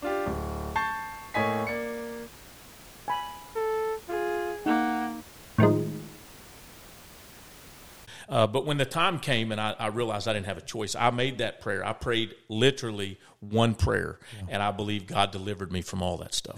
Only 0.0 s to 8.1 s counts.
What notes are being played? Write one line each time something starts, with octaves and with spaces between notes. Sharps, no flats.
D4 F4 G4
D1
A5 C#6 G6 A6 C7
A2 A#3 C#5 D#5 G#5 B6
A#3 D5 C#7
G#5 B5
A4
F4 G#4
A#3 D#4 F#5
A2 D#3 F3 G#3